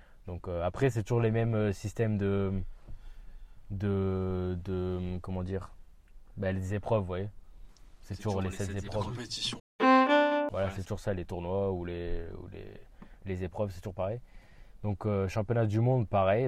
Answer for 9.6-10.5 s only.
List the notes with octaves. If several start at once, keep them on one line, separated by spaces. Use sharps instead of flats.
C4
D4